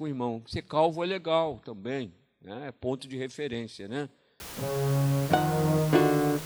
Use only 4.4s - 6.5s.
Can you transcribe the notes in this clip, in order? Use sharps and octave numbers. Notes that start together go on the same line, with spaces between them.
C#3
F2 D#3 F#5
D3 F4 F#4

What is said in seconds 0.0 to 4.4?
o irmão, ser calvo é legal também, né? É ponto de referência, né?